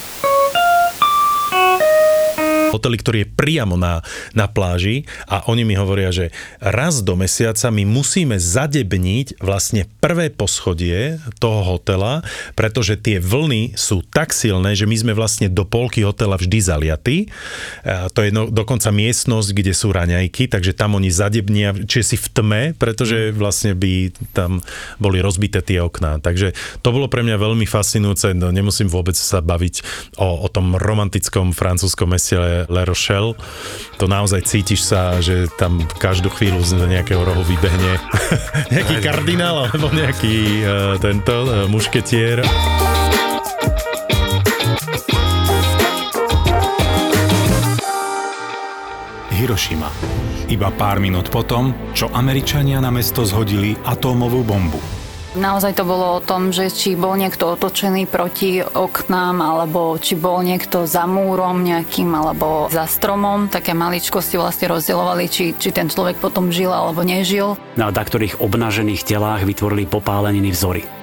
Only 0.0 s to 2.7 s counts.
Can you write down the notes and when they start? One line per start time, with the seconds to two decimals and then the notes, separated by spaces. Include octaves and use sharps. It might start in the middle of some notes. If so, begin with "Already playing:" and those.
0.24 C#5
0.55 F5
1.02 D6
1.52 F#4
1.80 D#5
2.38 D#4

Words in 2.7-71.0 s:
hoteli, ktorý je priamo na, na pláži a oni mi mi hovoria, že raz do mesiaca my musíme zadebniť vlastne prvé poschodie toho hotela, pretože tie vlny sú tak silné, že my sme vlastne do polky hotela vždy zaliatí. To je no, dokonca miestnosť, kde sú raňajky, takže tam oni zadebnia, čiže si v tme, pretože vlastne by tam boli rozbité tie okná. Takže to bolo pre mňa veľmi fascinujúce, no nemusím vôbec sa baviť o, o tom romantickom francúzskom meste Le Rochelle. To naozaj cítiš sa, že tam každú chvíľu z nejakého rohu vybehne nejaký kardinál alebo nejaký uh, tento uh, mušketier. Hirošima. Iba pár minút potom, čo Američania na mesto zhodili atómovú bombu. Naozaj to bolo o tom, že či bol niekto otočený proti oknám, alebo či bol niekto za múrom nejakým, alebo za stromom. Také maličkosti vlastne rozdielovali, či, či ten človek potom žil alebo nežil. Na ktorých obnažených telách vytvorili popáleniny vzory.